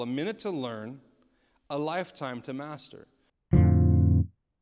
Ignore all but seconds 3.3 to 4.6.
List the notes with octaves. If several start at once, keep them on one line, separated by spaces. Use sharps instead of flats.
F2 A2 D3 F3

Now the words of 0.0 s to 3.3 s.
a minute to learn, a lifetime to master.